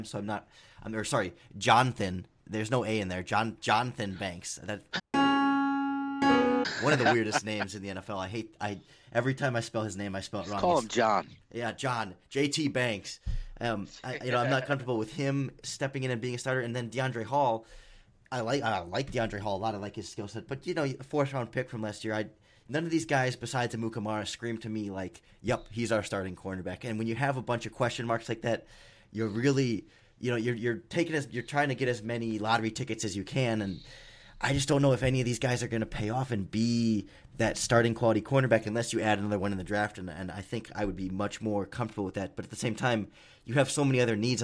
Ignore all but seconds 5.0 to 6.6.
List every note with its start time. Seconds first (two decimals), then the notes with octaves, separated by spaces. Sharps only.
5.14 C#4
6.22 C#4
6.29 B3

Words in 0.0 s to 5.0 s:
so I'm not. I'm or sorry, Johnthan there's no A in there. John Johnthan Banks. That